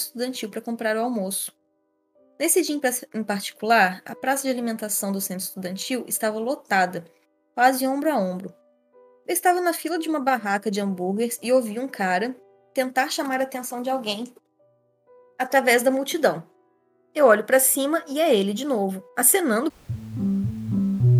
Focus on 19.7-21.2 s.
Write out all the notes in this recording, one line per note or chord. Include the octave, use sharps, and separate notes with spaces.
A2
G3 C4
A2
G3 C4
B2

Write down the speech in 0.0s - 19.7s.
estudantil para comprar o almoço. Nesse dia em particular, a praça de alimentação do centro estudantil estava lotada, quase ombro a ombro. Eu estava na fila de uma barraca de hambúrgueres e ouvi um cara tentar chamar a atenção de alguém através da multidão. Eu olho para cima e é ele de novo, acenando